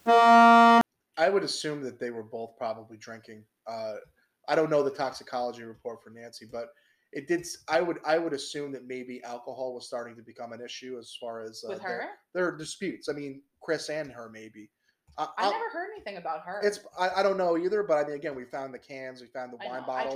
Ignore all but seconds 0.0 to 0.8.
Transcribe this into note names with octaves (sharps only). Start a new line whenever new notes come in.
A#3